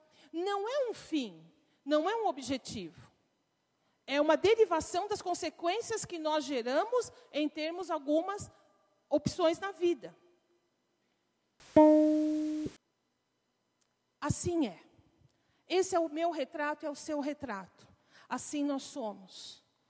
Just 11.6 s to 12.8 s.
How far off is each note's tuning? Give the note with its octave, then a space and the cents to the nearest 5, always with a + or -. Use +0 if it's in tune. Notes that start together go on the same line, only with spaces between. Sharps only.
D#4 -25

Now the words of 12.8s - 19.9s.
Assim é. Esse é o meu retrato, é o seu retrato. Assim nós somos.